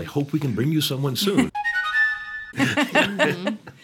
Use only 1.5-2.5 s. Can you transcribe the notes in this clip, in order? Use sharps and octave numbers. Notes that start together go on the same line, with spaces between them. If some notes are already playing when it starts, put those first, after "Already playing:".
G#5
A#6
F#6
D#6
A6